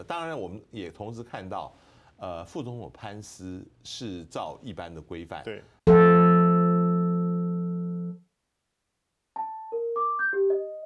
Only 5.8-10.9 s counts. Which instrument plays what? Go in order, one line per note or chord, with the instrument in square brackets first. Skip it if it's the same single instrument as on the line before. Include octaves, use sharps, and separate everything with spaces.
[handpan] F3 A4
[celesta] A5
A#4
D6
G6
G4
D#5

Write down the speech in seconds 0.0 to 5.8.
当然，我们也同时看到，呃，副总统潘斯是照一般的规范，对，